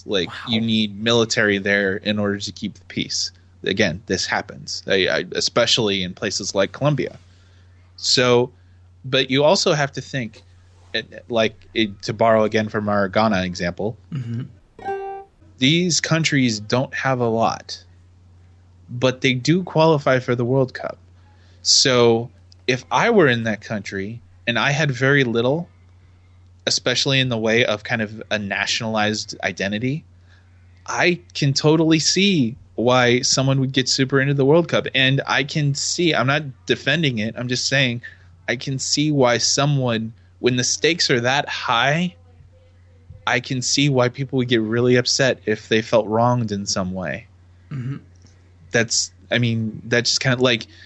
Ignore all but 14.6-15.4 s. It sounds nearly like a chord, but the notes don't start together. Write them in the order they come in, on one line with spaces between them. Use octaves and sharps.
A#4 F#5 G5 G4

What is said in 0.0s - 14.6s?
Like Wow. you need military there in order to keep the peace. Again, this happens, I, I, especially in places like Colombia. So, but you also have to think, like it, to borrow again from our Ghana example, hmm